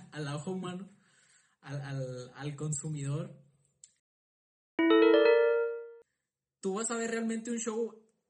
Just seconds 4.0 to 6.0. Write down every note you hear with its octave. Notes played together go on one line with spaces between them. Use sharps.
E4
A4
A#4
D5
A#4